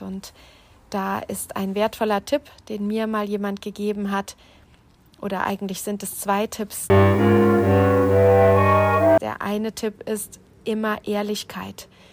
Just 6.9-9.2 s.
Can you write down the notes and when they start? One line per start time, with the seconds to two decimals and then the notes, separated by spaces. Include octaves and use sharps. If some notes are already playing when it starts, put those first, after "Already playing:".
Already playing: G2 E4 G4
7.16 G#2 C#4 F4 A#4
7.61 G2 C#4 F#4 B4
8.07 G2 B4 E5 G5
8.53 A#4 D#5 G#5 C#6
8.98 D#4 G4 C5 E5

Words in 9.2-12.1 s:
Der eine Tipp ist immer Ehrlichkeit